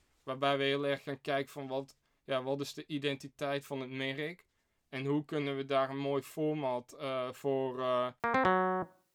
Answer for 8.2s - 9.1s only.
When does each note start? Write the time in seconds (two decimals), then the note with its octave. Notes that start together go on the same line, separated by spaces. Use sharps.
8.24 A#3
8.34 C4
8.45 F#3